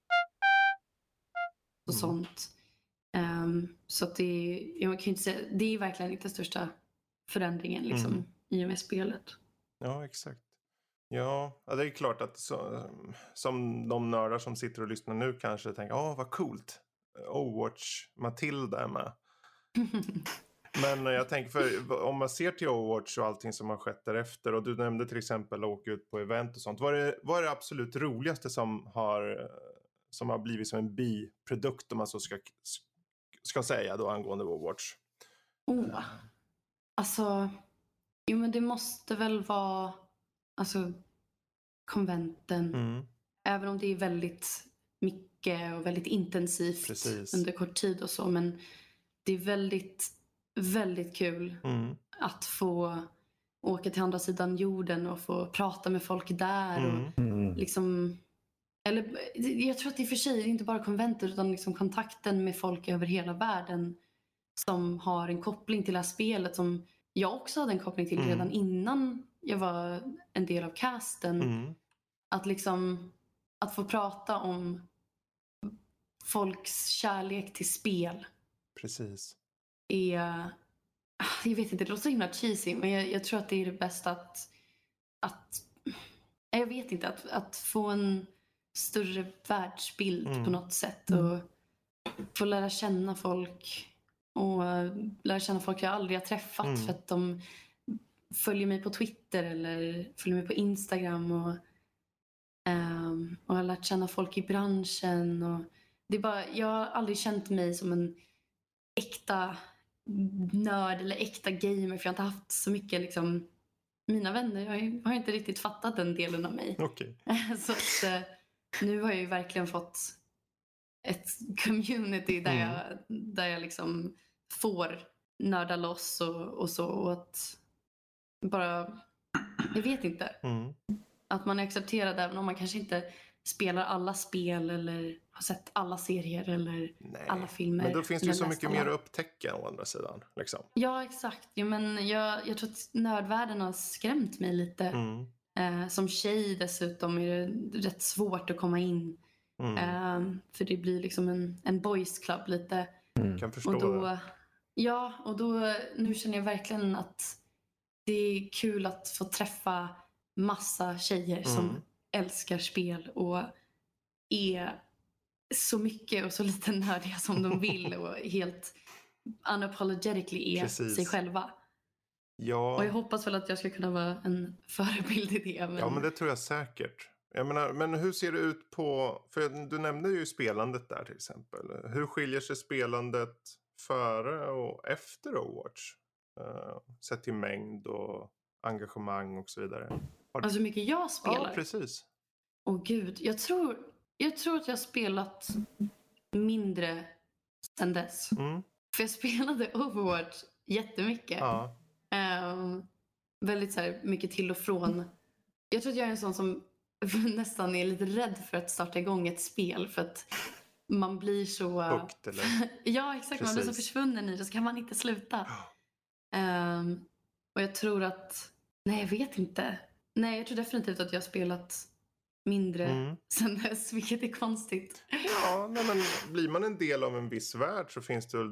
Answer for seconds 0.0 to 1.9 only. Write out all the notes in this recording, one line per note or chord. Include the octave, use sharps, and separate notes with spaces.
F5
G5
F5